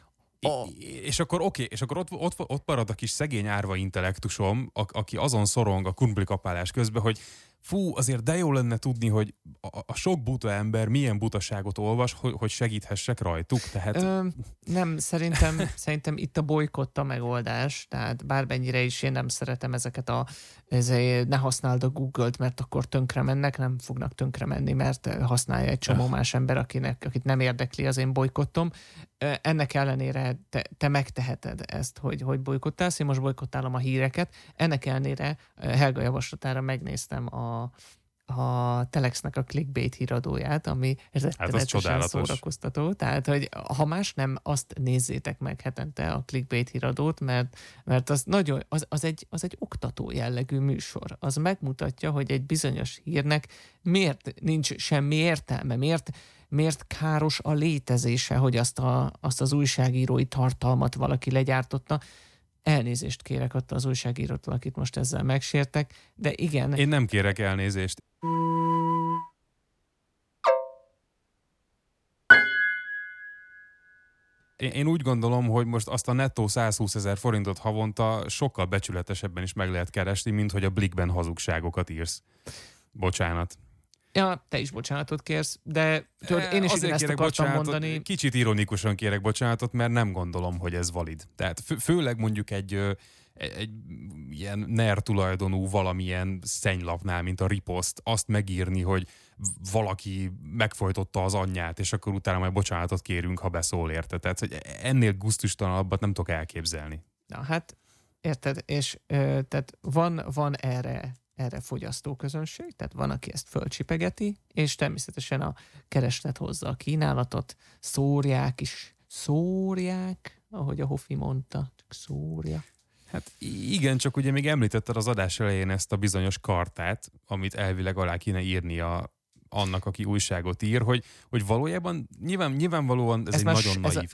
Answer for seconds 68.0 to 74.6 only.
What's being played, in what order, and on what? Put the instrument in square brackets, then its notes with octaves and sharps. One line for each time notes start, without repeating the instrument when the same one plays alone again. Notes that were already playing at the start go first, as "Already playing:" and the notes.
[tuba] E3 [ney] B5
[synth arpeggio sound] C5 C#5 E5 A#5 C6 D6
[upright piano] F#6 G#6 C7